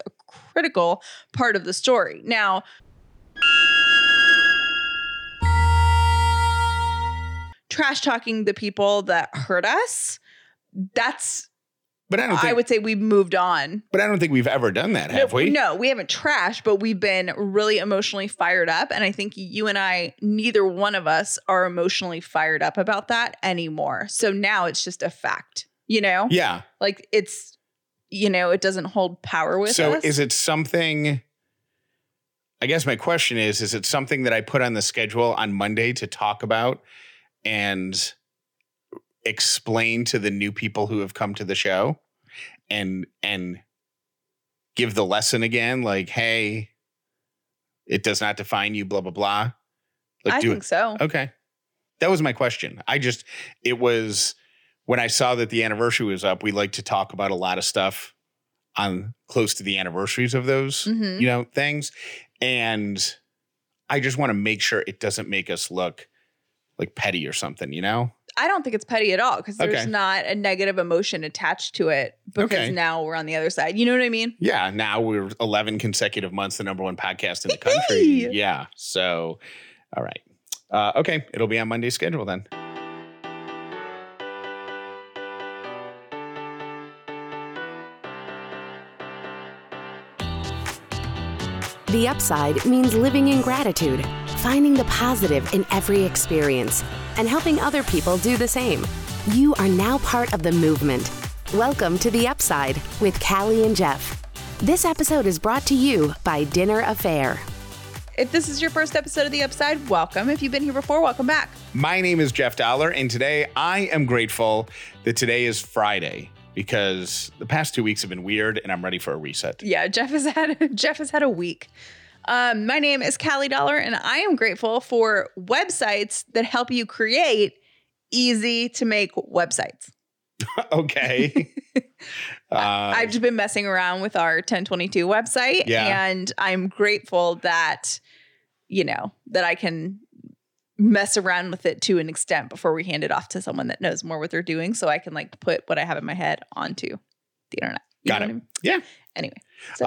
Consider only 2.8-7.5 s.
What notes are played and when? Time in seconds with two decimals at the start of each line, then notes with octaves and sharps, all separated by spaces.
3.42 F6 G#6 E7 F7
5.42 E2 A#4 B6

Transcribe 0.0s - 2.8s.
a critical part of the story. Now,